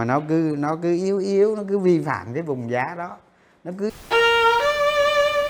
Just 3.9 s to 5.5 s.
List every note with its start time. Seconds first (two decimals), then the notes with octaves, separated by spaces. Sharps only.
4.11 A#4
4.62 D5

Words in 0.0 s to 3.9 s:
nó cứ nó cứ yếu yếu, nó cứ vi phạm cái vùng giá đó. Nó cứ